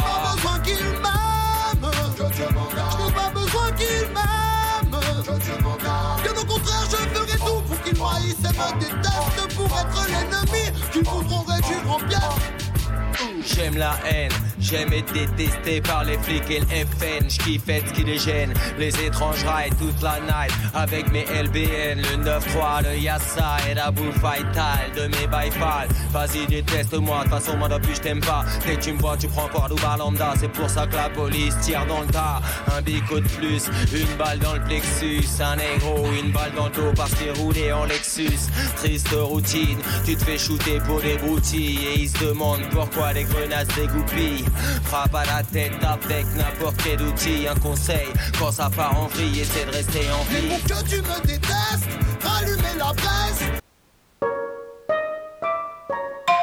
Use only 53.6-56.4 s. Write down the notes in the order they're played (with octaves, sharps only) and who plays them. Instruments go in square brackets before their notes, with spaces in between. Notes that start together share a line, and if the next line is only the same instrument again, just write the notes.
[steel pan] A#4 C#5
D#5
E5 D6
C#5 A#5
[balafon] F5 C6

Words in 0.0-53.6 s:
pas besoin qu'il m'aime. Je n'ai pas besoin qu'il m'aime. Bien au contraire, je ferai tout pour qu'il m'haïsse et me déteste pour être l'ennemi qu'ils voudront réduire en pièces. J'aime la haine, j'aime être détesté par les flics et le FN. J'kiffe ce qui les gêne. Les étranges rails toute la night avec mes LBN. Le 9-3, le Yassa et la bouffe vitale de mes byfall. Vas-y, déteste-moi, de toute façon, moi depuis je t'aime pas. Dès que tu me vois, tu prends pour bar lambda. C'est pour ça que la police tire dans le tas. Un bico de plus, une balle dans le plexus. Un négro, une balle dans le dos parce qu'il roulé en Lexus. Triste routine, tu te fais shooter pour des broutilles. Et ils se demandent pourquoi les grenades dégoupillent. Frappe à la tête avec n'importe quel outil. Un conseil, quand ça part en vrille, essaie de rester en Mais vie. pour que tu me détestes, rallumer la presse,